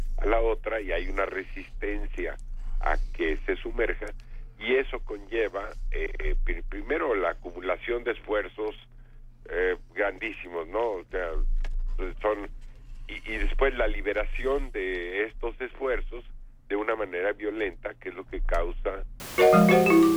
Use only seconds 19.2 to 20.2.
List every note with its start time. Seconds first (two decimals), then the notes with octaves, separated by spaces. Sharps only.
19.38 F#4 A#4 C#5 D#5 F#5
19.53 F3 G#3
19.69 F#4 G4 C5 F#5
19.86 E4 G4
20.03 D6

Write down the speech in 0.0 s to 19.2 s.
a la otra y hay una resistencia a que se sumerja y eso conlleva eh, primero la acumulación de esfuerzos eh, grandísimos, ¿no? Pues son y, después la liberación de estos esfuerzos de una manera violenta, que es lo que causa